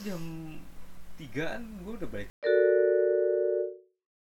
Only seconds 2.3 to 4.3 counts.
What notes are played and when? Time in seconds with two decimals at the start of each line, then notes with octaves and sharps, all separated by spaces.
2.43 F#4 A4 A#4 D5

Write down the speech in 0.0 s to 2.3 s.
jam tigaan gue udah balik